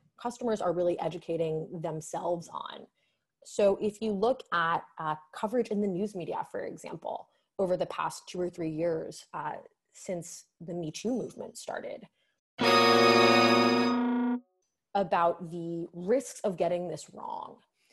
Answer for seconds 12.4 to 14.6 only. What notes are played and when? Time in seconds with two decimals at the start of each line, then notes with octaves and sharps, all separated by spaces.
12.61 A#2 B3 F#4 A#4 C#5 D#6